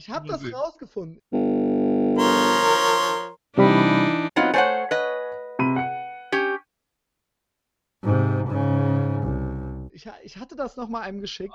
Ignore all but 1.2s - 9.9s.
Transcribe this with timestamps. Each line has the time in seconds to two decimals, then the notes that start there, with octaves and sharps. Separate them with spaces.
1.33 G1
2.18 F3 A#4 C#5 C6
3.58 C3 E3 G3 D4 D#4 B5
4.36 F#3 B3 C4 D#4 F4
4.54 A3 C5 C#5 F#5 G#5
4.91 B4 D#5
5.59 C3 B5 D#7
5.76 F#5 C#7
6.32 C#4 G4
8.03 G#2 C3
8.48 G#2 C#3
9.23 C2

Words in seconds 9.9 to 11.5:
Ich, ich hatte das nochmal einem geschickt.